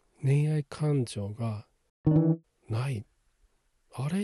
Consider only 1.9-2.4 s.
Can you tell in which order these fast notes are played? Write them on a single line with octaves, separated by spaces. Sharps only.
D#3 D4 E3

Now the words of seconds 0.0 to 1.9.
恋愛感情が